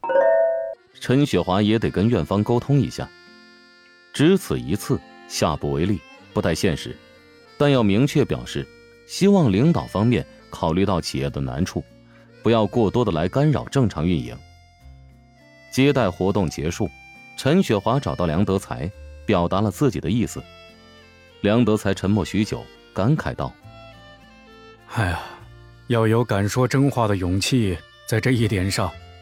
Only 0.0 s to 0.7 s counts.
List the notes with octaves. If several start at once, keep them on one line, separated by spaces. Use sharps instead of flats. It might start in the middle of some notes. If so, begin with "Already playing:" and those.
A#5
C5
C#5
E5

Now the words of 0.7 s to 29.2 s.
陈雪华也得跟院方沟通一下。只此一次，下不为例，不太现实。但要明确表示，希望领导方面考虑到企业的难处，不要过多的来干扰正常运营。接待活动结束，陈雪华找到梁德才，表达了自己的意思。梁德才沉默许久，感慨道。哎呀，要有敢说真话的勇气，在这一点上，